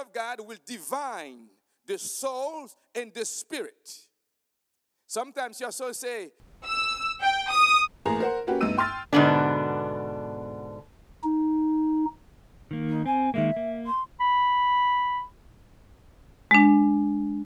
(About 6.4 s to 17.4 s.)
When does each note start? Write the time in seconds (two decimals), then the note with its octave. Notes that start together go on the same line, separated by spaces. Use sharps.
6.64 E6
7.21 G5
7.50 D#6
8.05 A1 A#3 G#4 A#5
8.20 A#4 C5 F#5
8.47 A#3 C#4 F#4 G4 B4
8.61 D2 G2 B3 D#4 E6 D#7
8.78 G5 C6 F6 A6
9.13 G#2 B2 D3 B3 D4
11.24 D#4
12.71 D#3 A#3
12.88 D#4
13.06 C4 G#5
13.34 D#3 G#3 A#3 E5
13.57 A#3
13.86 C6
14.20 B5
16.51 G#3 D4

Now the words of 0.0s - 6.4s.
of God will divine the soul and the spirit. Sometimes your soul say,